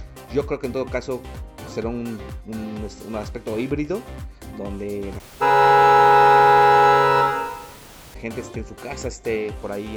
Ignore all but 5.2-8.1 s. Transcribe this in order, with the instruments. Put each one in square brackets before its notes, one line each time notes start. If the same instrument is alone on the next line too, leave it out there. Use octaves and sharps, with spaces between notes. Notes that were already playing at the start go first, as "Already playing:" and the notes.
[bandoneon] C#3 G#4 A#4 B4 E6